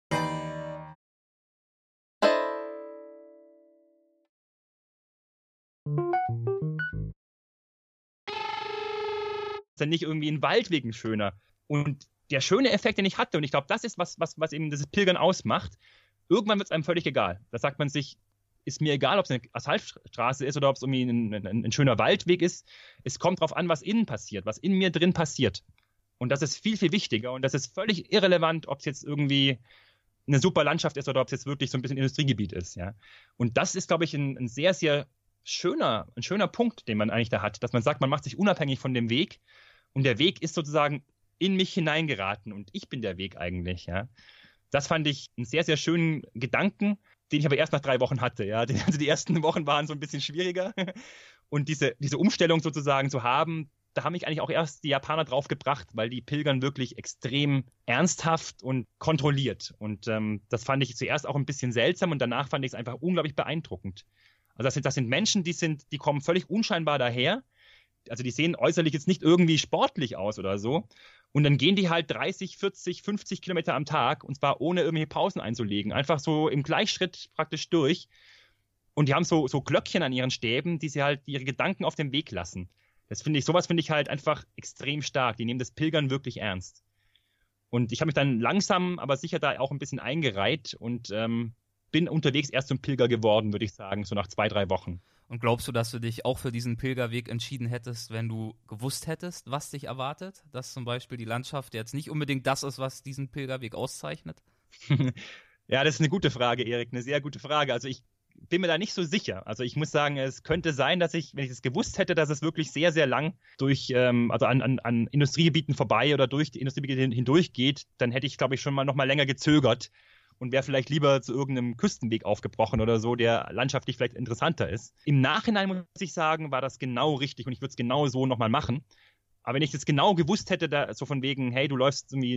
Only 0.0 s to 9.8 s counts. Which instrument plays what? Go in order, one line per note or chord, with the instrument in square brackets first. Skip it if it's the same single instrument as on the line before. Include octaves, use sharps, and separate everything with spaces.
[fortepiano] D#2 [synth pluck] E3 G6 C7 [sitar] D#4 D5 D#5 [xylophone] B5
[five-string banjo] D4 E4 A4 C5 D#5
[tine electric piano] D3
F4
F#5
A#2
G4
D#3
F#6
G#1
[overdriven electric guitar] G#4 A4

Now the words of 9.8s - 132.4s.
denn nicht irgendwie ein Waldwegen schöner? Und der schöne Effekt, den ich hatte, und ich glaube, das ist was, was, was eben das Pilgern ausmacht, irgendwann wird es einem völlig egal. Da sagt man sich, ist mir egal, ob es eine Asphaltstraße ist oder ob es irgendwie ein, ein, ein, schöner Waldweg ist. Es kommt darauf an, was innen passiert, was in mir drin passiert. Und das ist viel, viel wichtiger. Und das ist völlig irrelevant, ob es jetzt irgendwie eine super Landschaft ist oder ob es jetzt wirklich so ein bisschen Industriegebiet ist, ja. Und das ist, glaube ich, ein, ein sehr, sehr schöner, ein schöner Punkt, den man eigentlich da hat, dass man sagt, man macht sich unabhängig von dem Weg und der Weg ist sozusagen in mich hineingeraten und ich bin der Weg eigentlich, ja. Das fand ich einen sehr, sehr schönen Gedanken, den ich aber erst nach drei Wochen hatte, ja. Also die ersten Wochen waren so ein bisschen schwieriger und diese, diese Umstellung sozusagen zu haben, da haben mich eigentlich auch erst die Japaner drauf gebracht, weil die pilgern wirklich extrem ernsthaft und kontrolliert. Und ähm, das fand ich zuerst auch ein bisschen seltsam und danach fand ich es einfach unglaublich beeindruckend. Also das sind, das sind Menschen, die sind, die kommen völlig unscheinbar daher. Also die sehen äußerlich jetzt nicht irgendwie sportlich aus oder so. Und dann gehen die halt 30, 40, 50 Kilometer am Tag und zwar ohne irgendwelche Pausen einzulegen. Einfach so im Gleichschritt praktisch durch. Und die haben so, so Glöckchen an ihren Stäben, die sie halt ihre Gedanken auf dem Weg lassen. Das finde ich, sowas finde ich halt einfach extrem stark. Die nehmen das Pilgern wirklich ernst. Und ich habe mich dann langsam, aber sicher da auch ein bisschen eingereiht und ähm, bin unterwegs erst zum Pilger geworden, würde ich sagen, so nach zwei, drei Wochen. Und glaubst du, dass du dich auch für diesen Pilgerweg entschieden hättest, wenn du gewusst hättest, was dich erwartet? Dass zum Beispiel die Landschaft jetzt nicht unbedingt das ist, was diesen Pilgerweg auszeichnet? ja, das ist eine gute Frage, Erik, eine sehr gute Frage. Also ich bin mir da nicht so sicher. Also ich muss sagen, es könnte sein, dass ich, wenn ich es gewusst hätte, dass es wirklich sehr, sehr lang durch, ähm, also an, an, an Industriegebieten vorbei oder durch die Industriegebiete hindurch geht, dann hätte ich, glaube ich, schon mal noch mal länger gezögert und wäre vielleicht lieber zu irgendeinem Küstenweg aufgebrochen oder so, der landschaftlich vielleicht interessanter ist. Im Nachhinein muss ich sagen, war das genau richtig und ich würde es genau so nochmal machen. Aber wenn ich jetzt genau gewusst hätte, da, so von wegen, hey, du läufst irgendwie